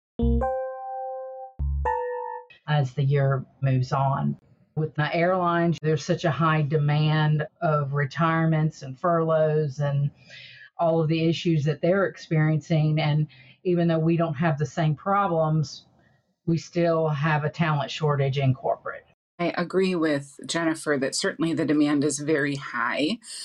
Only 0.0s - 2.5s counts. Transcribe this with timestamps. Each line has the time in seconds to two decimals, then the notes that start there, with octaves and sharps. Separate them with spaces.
0.19 C2 A#3
0.41 C5 G5
1.59 C#2
1.85 B4 A5 A#5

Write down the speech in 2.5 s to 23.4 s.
as the year moves on. With the airlines, there's such a high demand of retirements and furloughs and all of the issues that they're experiencing. And even though we don't have the same problems, we still have a talent shortage in corporate. I agree with Jennifer that certainly the demand is very high.